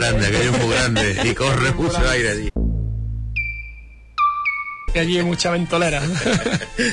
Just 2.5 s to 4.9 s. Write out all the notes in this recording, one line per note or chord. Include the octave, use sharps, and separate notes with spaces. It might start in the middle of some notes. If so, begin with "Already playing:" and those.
A1
D7
D6
C#7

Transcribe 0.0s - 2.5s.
grande, aquello es muy grande y corre mucho aire allí.